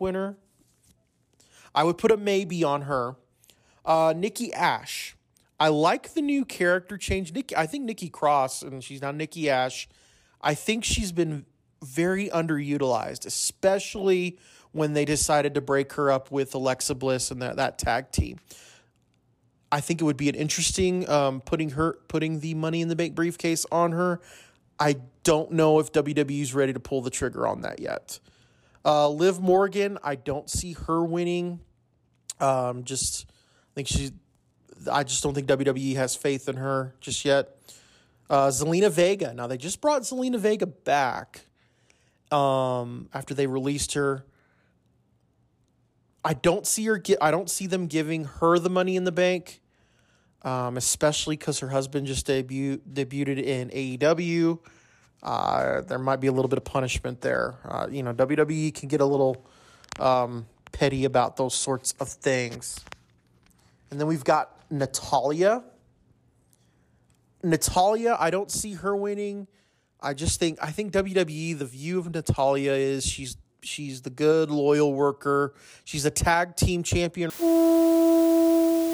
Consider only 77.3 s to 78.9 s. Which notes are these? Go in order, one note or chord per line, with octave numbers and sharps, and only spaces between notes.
E4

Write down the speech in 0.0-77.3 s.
winner. I would put a maybe on her. Uh, Nikki Ash. I like the new character change. Nikki, I think Nikki Cross, and she's now Nikki Ash. I think she's been very underutilized, especially when they decided to break her up with Alexa Bliss and that, that tag team. I think it would be an interesting um, putting her putting the Money in the Bank briefcase on her. I don't know if WWE's ready to pull the trigger on that yet. Uh, Liv Morgan, I don't see her winning. Um, just I think she's I just don't think WWE has faith in her just yet. Uh, Zelina Vega. Now they just brought Zelina Vega back um, after they released her. I don't see her. Get, I don't see them giving her the money in the bank, um, especially because her husband just debut debuted in AEW. Uh, there might be a little bit of punishment there. Uh, you know, WWE can get a little um, petty about those sorts of things. And then we've got Natalya. Natalia, I don't see her winning. I just think I think WWE the view of Natalya is she's she's the good loyal worker. She's a tag team champion